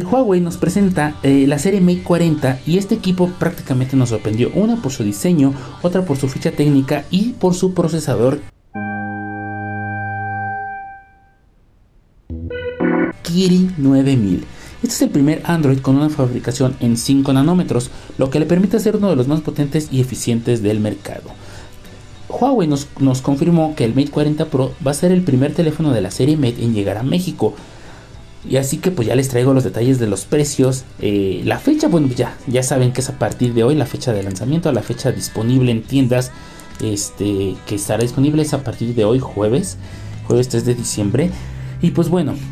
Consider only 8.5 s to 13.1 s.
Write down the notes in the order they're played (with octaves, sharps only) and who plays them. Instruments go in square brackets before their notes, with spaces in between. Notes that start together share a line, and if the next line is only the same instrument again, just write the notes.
[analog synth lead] G#2 [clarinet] G5
[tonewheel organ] E2
B4
F3 B3 D4 E4 F#4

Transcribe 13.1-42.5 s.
Kirin 9000. Este es el primer Android con una fabricación en 5 nanómetros, lo que le permite ser uno de los más potentes y eficientes del mercado. Huawei nos, nos confirmó que el Mate 40 Pro va a ser el primer teléfono de la serie Mate en llegar a México. Y así que pues ya les traigo los detalles de los precios. Eh, la fecha, bueno, ya, ya saben que es a partir de hoy la fecha de lanzamiento, la fecha disponible en tiendas. Este, que estará disponible es a partir de hoy, jueves, jueves 3 de diciembre. Y pues bueno,